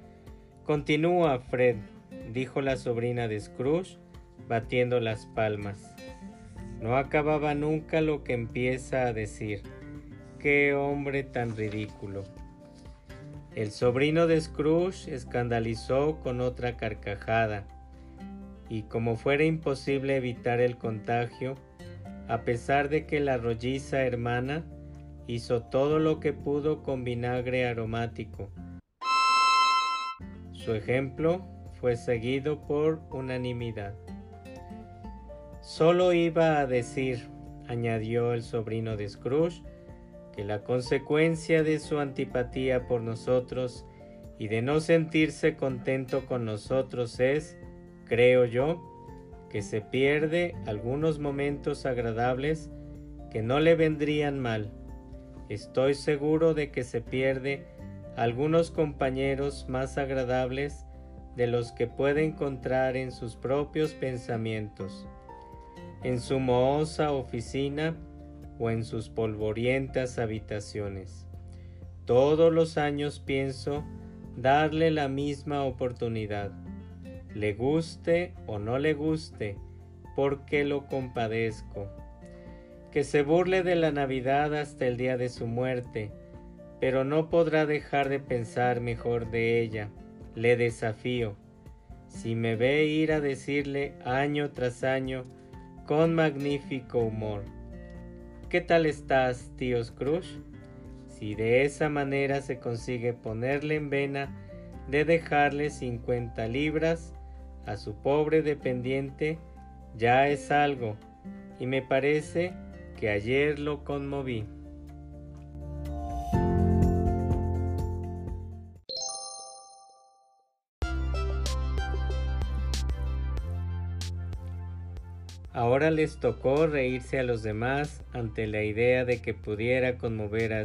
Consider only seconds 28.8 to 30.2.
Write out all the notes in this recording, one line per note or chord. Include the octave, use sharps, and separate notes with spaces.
C6 E6